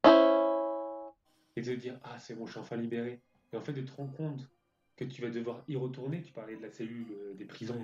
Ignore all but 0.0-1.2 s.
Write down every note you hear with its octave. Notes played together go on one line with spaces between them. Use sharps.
C#4 E4 F4 C5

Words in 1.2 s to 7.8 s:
et de dire Ah, c'est bon, je suis enfin libéré. Et en fait, de te rendre compte que tu vas devoir y retourner. Tu parlais de la cellule euh, des prisons.